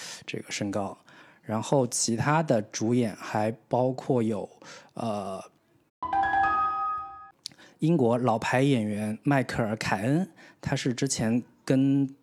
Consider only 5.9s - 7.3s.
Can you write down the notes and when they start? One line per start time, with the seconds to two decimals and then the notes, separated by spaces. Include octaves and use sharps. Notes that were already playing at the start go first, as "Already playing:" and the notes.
6.03 B5
6.13 G5
6.23 G#6
6.33 G5
6.43 D#6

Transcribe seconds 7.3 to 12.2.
英国老牌演员迈克尔·凯恩，他是之前跟。